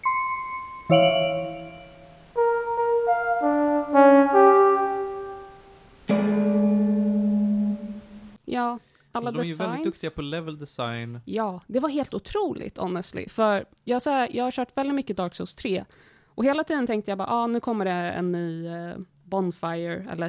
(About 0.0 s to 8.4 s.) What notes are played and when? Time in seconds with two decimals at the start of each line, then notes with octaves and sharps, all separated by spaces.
0.03 C6 C#7
0.90 E3 E4 C#5 F5 D7 F#7
2.37 A#4
2.77 A#4
3.08 F5
3.42 D4
3.95 C#4
4.34 G4
6.09 G#3 A3 D5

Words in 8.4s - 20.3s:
Ja, alla alltså, de är ju väldigt designs. duktiga på level design. Ja, det var helt otroligt honestly. För jag, så här, jag har kört väldigt mycket Dark Souls 3. Och hela tiden tänkte jag bara, ah, nu kommer det en ny eh, Bonfire eller